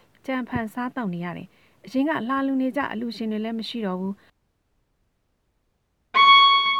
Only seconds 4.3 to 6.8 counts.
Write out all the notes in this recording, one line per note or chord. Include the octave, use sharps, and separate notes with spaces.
C#6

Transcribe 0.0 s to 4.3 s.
ကြံဖန်စားတောက်နေရတယ်။အရင်ကလာလူနေကြအလူရှင်တွေလည်းမရှိတော့ဘူး။